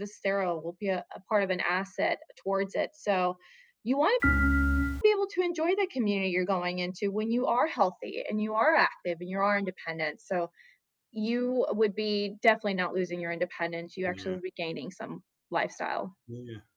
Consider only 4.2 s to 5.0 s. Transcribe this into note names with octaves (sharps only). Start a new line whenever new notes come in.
C#2 C#4 F6 B6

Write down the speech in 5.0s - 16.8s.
be able to enjoy the community you're going into when you are healthy and you are active and you are independent. So you would be definitely not losing your independence. You actually yeah, would be gaining some lifestyle. yeah.